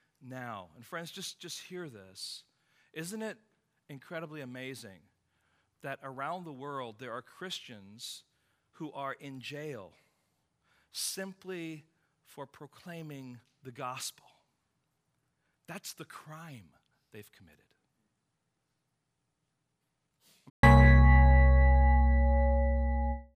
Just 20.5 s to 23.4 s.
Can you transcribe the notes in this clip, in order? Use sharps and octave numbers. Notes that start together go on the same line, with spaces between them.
C2 A#3 C#5 G#5 B6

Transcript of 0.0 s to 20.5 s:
now. And friends, just, just hear this. Isn't it incredibly amazing that around the world there are Christians who are in jail simply for proclaiming the gospel? That's the crime they've committed. I